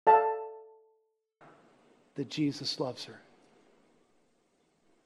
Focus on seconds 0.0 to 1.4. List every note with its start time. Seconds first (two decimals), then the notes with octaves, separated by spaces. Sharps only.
0.07 A4 D5 F5 A5